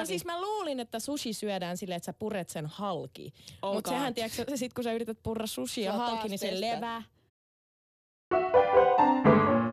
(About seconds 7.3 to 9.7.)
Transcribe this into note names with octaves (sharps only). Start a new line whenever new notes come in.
F#4 E5
B4 D5 F5 G5
G4 B4 C5 F#5
C4 D4 A5 A#5
G1 D#2 G#3 A3 B4 D6
A#2 C#5